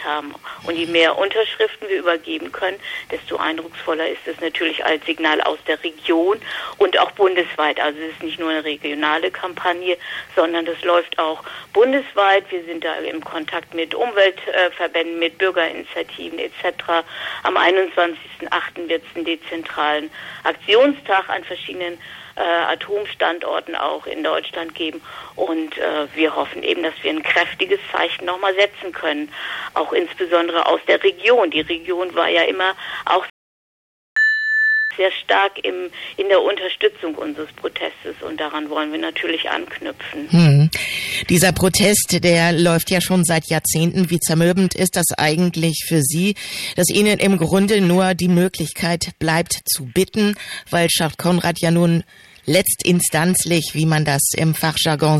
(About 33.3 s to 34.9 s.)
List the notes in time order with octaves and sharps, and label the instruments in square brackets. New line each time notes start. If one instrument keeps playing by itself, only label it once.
[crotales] A6